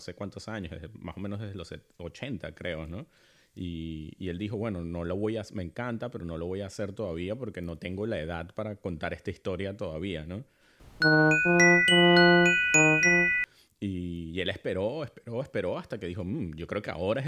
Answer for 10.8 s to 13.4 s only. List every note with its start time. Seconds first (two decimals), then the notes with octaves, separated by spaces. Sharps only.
11.02 D#3 F#6
11.31 D#7
11.45 F3
11.60 B6
11.88 F3 F#7
12.17 F#6
12.46 D#7
12.74 D#3 D#7
13.03 F3 B6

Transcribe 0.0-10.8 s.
sé cuántos años, desde, más o menos desde los 80, creo, ¿no? Y, y, él dijo, bueno, no lo voy a, me encanta, pero no lo voy a hacer todavía porque no tengo la edad para contar esta historia todavía, ¿no?